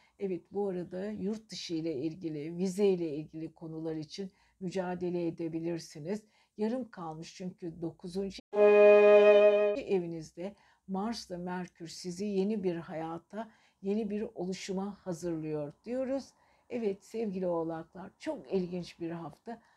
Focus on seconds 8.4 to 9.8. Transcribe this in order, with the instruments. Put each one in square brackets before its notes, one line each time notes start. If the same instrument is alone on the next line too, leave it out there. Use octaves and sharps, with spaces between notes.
[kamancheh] G#3 D#5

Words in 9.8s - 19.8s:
evinizde Mars ve Merkür sizi yeni bir hayata, yeni bir oluşuma hazırlıyor diyoruz. Evet sevgili oğlaklar çok ilginç bir hafta.